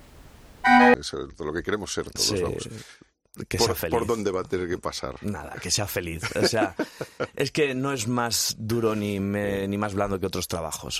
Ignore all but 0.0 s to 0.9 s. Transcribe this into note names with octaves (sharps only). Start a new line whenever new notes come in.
B3 F#5 G5 B5 A#6
B4 D#5 G#5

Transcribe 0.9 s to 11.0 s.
Eso es lo que queremos ser todos, Sí, vamos. que por, sea feliz. ¿Por dónde va a tener que pasar? Nada, que sea feliz. O sea, es que no es más duro ni, me- ni más blando que otros trabajos.